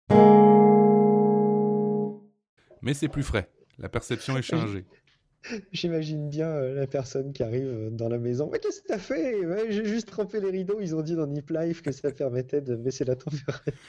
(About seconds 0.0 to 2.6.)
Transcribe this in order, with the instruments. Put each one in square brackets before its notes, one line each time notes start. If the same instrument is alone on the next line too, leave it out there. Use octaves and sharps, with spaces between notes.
[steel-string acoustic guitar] D3 G#3 A#3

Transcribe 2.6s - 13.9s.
mais c'est plus frais. La perception est changée. J'imagine bien euh, la personne qui arrive euh, dans la maison. Mais qu'est-ce que t'as fait? J'ai juste trempé les rideaux. Ils ont dit dans Nip Life que ça permettait de baisser la température.